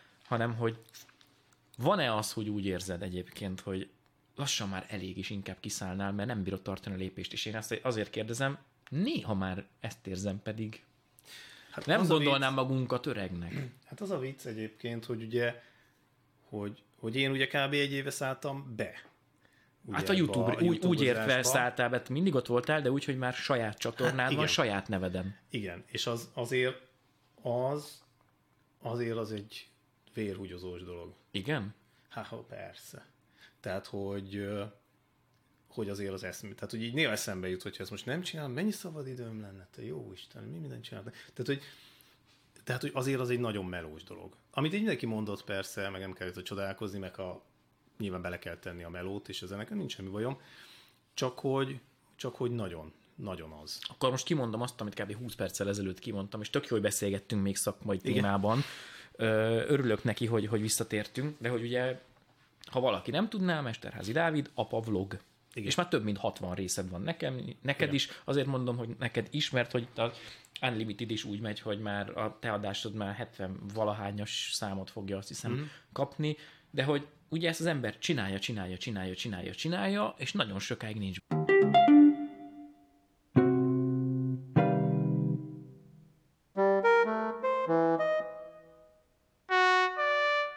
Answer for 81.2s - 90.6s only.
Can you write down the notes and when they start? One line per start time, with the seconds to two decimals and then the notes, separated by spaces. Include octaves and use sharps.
81.31 D#2
81.49 G4
81.62 C#2
81.74 F5
81.88 D4
83.36 C3 C4 F#4
84.56 C3 D#3 G3 B4 F5
86.57 G3
86.84 A#4
87.05 A3
87.43 C5
87.67 E3
87.99 D#5
89.51 F#4
89.99 D5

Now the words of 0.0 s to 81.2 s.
hanem hogy van-e az, hogy úgy érzed egyébként, hogy lassan már elég is inkább kiszállnál, mert nem bírod tartani a lépést, és én ezt azért kérdezem, néha már ezt érzem pedig. Hát Nem gondolnám magunkat öregnek. Hát az a vicc egyébként, hogy ugye, hogy, hogy én ugye kb. egy éve szálltam be. Ugye Hát a YouTube, ebbe úgy, úgy ért fel, YouTube-ozásba. szálltál te mindig ott voltál, de úgy, hogy már saját csatornád Hát van, saját nevedem. Igen, és az azért az, azért az egy vérhúgyozós dolog. Igen? Ha persze. Tehát, hogy, hogy azért az eszmű. Tehát, hogy így néha eszembe jut, hogyha ezt most nem csinálom, mennyi szabad időm lenne, te jó Isten, mi mindent csináltam. Tehát, hogy, tehát, hogy azért az egy nagyon melós dolog. Amit így mindenki mondott persze, meg nem kell itt csodálkozni, meg a, nyilván bele kell tenni a melót, és ezzel nekem nincs semmi bajom. Csak hogy, csak hogy nagyon, nagyon az. Akkor most kimondom azt, amit kb. 20 perccel ezelőtt kimondtam, és tök jó, hogy beszélgettünk még szakmai Igen. témában. Örülök neki, hogy, hogy visszatértünk, de hogy ugye, ha valaki nem tudná, Mesterházi Dávid, apa vlog. Igen. És már több mint 60 részed van nekem, neked Igen. is. Azért mondom, hogy neked is, mert hogy a Unlimited is úgy megy, hogy már a te adásod már 70 valahányas számot fogja azt hiszem mm-hmm. kapni, de hogy ugye ezt az ember csinálja, csinálja, csinálja, csinálja, csinálja, és nagyon sokáig nincs